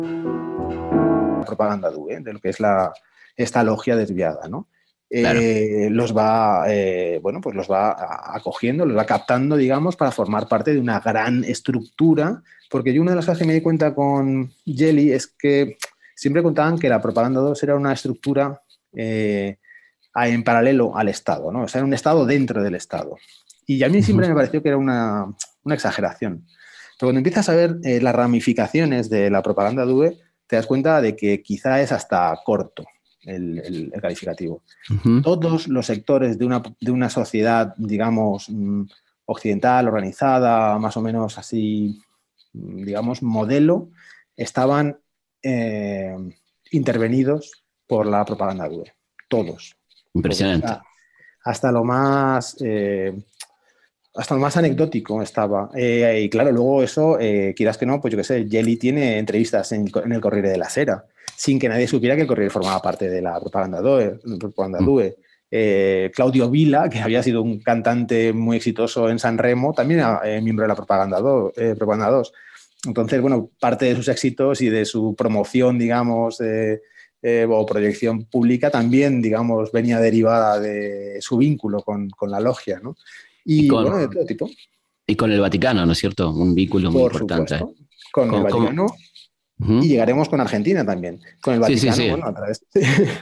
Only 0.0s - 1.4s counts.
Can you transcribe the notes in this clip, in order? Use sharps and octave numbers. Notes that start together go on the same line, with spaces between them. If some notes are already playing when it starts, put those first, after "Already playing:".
Already playing: E3
B3 F#4
E2
D#3 A3 C#4 E4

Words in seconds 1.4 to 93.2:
propaganda DUE, de lo que es la, esta logia desviada, ¿no? Eh, los va, bueno, pues los va acogiendo, los va captando, digamos, para formar parte de una gran estructura, porque yo una de las cosas que me di cuenta con Jelly es que siempre contaban que la propaganda 2 era una estructura eh, en paralelo al Estado, ¿no? O sea, era un Estado dentro del Estado. Y a mí siempre me pareció que era una, exageración. Pero cuando empiezas a ver eh, las ramificaciones de la propaganda DUE, te das cuenta de que quizá es hasta corto el, calificativo. Todos los sectores de una, de una sociedad, digamos, mm, occidental, organizada, más o menos así, mm, digamos, modelo, estaban eh, intervenidos por la propaganda dure. Todos. Impresionante. hasta, lo más. Eh, hasta lo más anecdótico estaba. Eh, y claro, luego eso, quieras que no, pues yo qué sé, Jelly tiene entrevistas en, el Corriere de la Sera, sin que nadie supiera que el Corriere formaba parte de la propaganda DUE. Propaganda mm. Claudio Vila, que había sido un cantante muy exitoso en San Remo, también era miembro de la propaganda, propaganda 2. Entonces, bueno, parte de sus éxitos y de su promoción, digamos, eh, o proyección pública también, digamos, venía derivada de su vínculo con, la logia, ¿no? Y, con, de todo tipo. Y con el Vaticano, ¿no es cierto? Un vínculo muy importante. Con, el Vaticano. Y llegaremos con Argentina también. Con el Vaticano, bueno, a través.